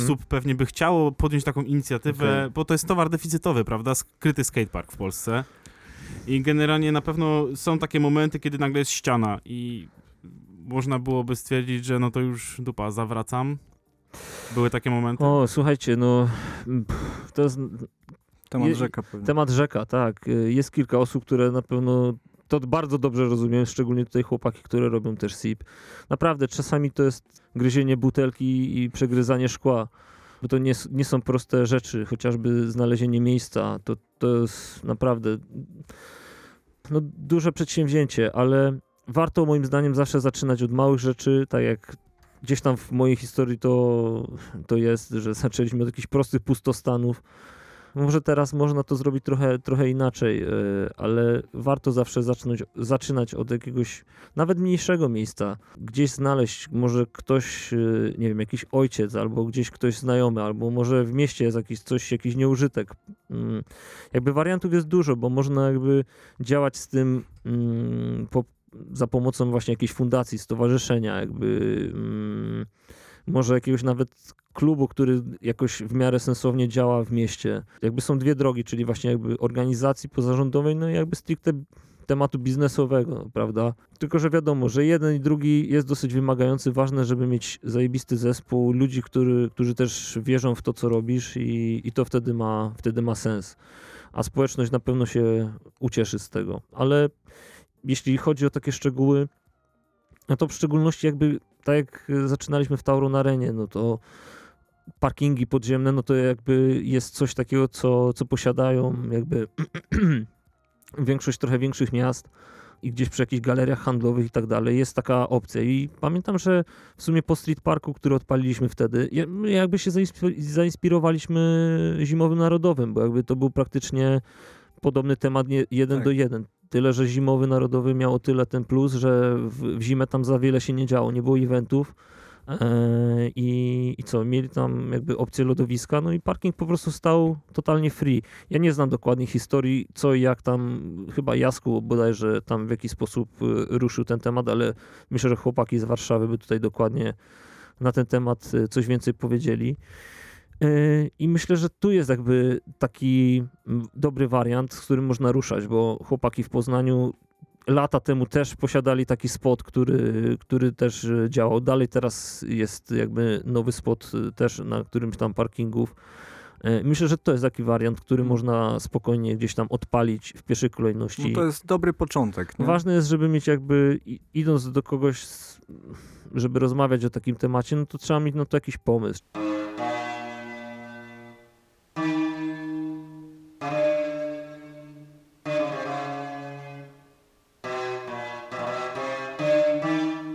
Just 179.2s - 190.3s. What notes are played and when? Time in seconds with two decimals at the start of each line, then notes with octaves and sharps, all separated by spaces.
179.35 G#2
179.78 A#2
181.96 D#3
183.61 C#3
183.70 D3
185.45 D3
185.59 C#3
185.72 C3
185.85 C#3
187.64 B2
188.07 A#2
188.52 B2
188.59 A#2
188.67 B2
188.95 C3
189.39 D3
189.82 D#3